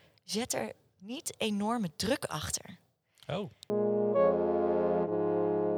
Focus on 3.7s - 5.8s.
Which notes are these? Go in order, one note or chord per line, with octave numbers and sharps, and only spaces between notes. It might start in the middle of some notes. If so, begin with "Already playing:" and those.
Already playing: A#2 G#3
F2 F3 G#3 C#5
G#2 F3 G#3